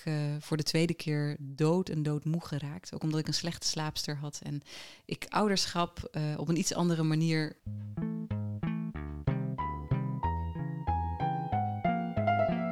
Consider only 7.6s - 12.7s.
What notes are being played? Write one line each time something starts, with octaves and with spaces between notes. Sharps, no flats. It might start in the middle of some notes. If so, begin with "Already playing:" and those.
G#2
E3 A3
G#2
E3 A3
D2
C3 D#3 G3
D2 B5
C3 D#3 G3
E2 A#5
C#3 E3
E2 G#5
C#3 E3 G5
G#2 F#5
F3 A#3 F5
G#2 E5
F5
E5
F3 A#3